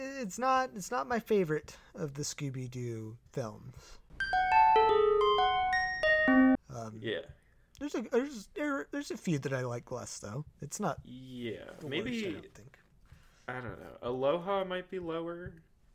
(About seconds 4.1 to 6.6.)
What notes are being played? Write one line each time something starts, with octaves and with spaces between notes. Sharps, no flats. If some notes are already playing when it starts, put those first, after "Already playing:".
G6
F#5
A5
A4
G#4
C6
F#5
A#6
D#5
C4